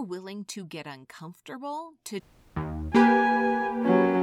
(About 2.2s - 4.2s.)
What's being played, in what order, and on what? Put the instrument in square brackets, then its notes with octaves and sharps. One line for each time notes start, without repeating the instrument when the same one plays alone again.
[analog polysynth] D#2
[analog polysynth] A#3 G4 B4 [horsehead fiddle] G#5
[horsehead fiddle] F#3 C#4